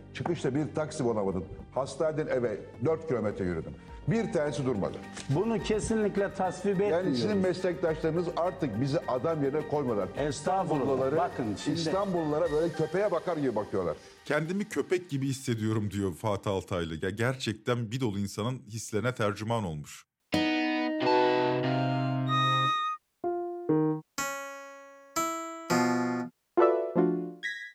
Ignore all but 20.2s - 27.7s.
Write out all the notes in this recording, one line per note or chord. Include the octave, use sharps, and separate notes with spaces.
B3 D#4
C3 F#4 B4 A5
C3 F5
D#6 A#6
F4
D#3
C#4
E4
B2 F3
F4 F#4 A4 B4 D5 E5
F3 A3 D4 F4 F#4
G#6 A#6 B6